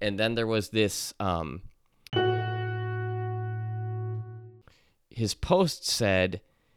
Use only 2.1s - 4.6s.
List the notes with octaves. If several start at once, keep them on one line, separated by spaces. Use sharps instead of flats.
A2 F#4 F#7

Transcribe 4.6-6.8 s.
his post said,